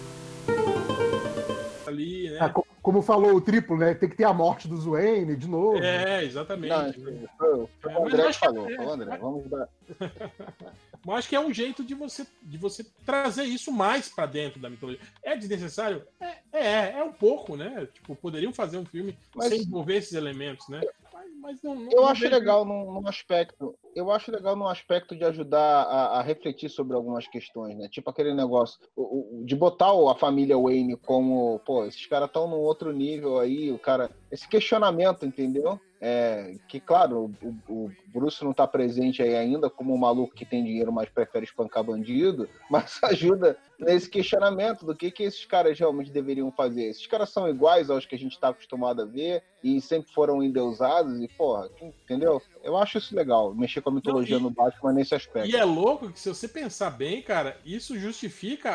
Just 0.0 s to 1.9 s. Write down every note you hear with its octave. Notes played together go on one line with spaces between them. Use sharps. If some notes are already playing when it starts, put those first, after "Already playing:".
Already playing: C3 E3
A#4
A4
G4
F4
C5
A#4
C5
D5
D5
C5